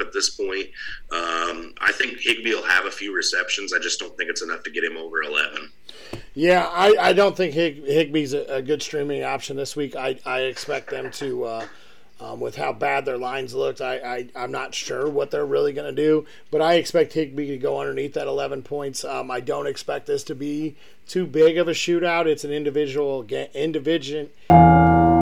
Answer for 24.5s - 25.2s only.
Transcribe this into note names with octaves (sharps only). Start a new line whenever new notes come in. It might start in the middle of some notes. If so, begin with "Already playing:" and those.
Already playing: E2 F5